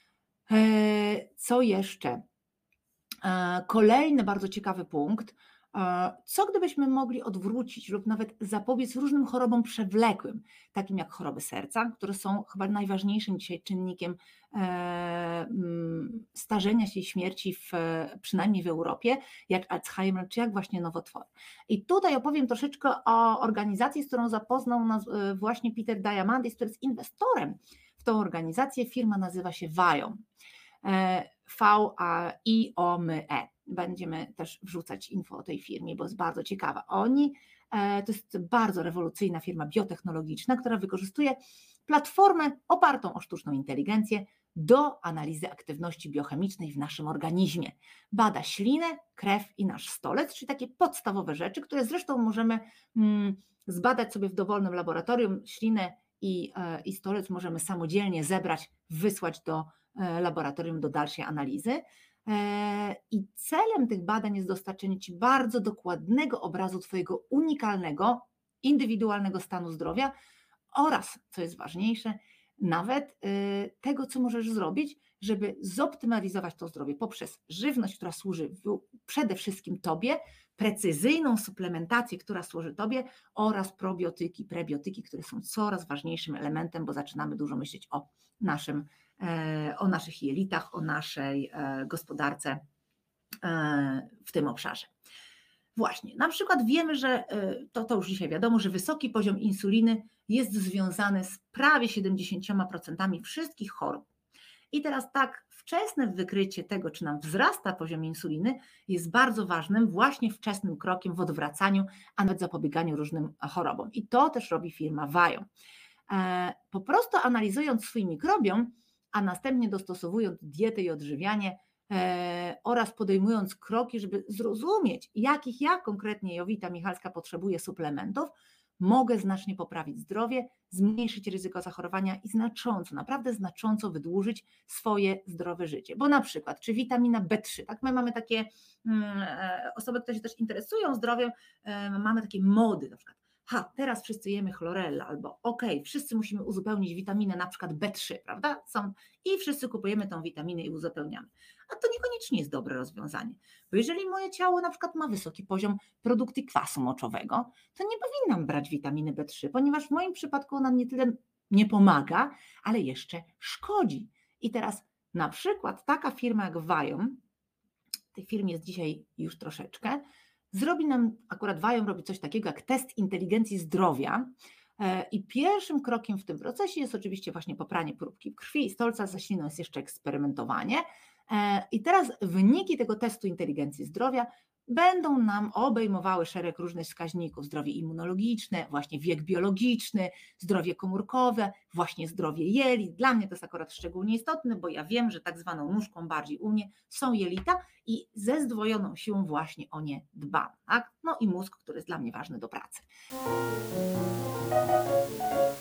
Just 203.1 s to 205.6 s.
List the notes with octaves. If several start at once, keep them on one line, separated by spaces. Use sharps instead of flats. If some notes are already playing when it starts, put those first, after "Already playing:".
Already playing: C4
A#2 A#4
A3
F#3
A#2
C4 C5
A#4
A#2
D#5 F#5
A#2
D#5 F#5
C#3 C#5 F5
A3
F#5
C#3 C#5 F5